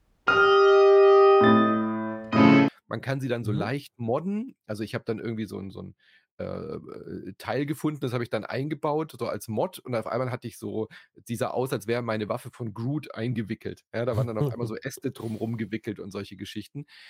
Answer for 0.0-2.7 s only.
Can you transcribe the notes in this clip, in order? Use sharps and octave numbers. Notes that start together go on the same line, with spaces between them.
G4 D#5 F6
A2 A6
A2 C#3 F3 A4 D#5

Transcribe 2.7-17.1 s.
Man kann sie dann so mhm. leicht modden. Also ich habe dann irgendwie so ein, so ein äh, Teil gefunden, das habe ich dann eingebaut, so als Mod und auf einmal hatte ich so, dieser aus, als wäre meine Waffe von Groot eingewickelt. Ja, da waren dann auf einmal so Äste drumrum gewickelt und solche Geschichten.